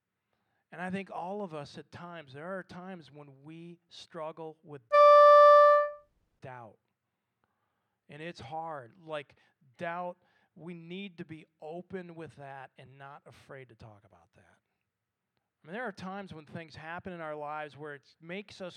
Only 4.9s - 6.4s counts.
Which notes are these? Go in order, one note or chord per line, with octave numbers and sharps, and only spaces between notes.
D5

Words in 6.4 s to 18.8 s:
doubt. And it's hard. Like, doubt, we need to be open with that and not afraid to talk about that. I mean, there are times when things happen in our lives where it makes us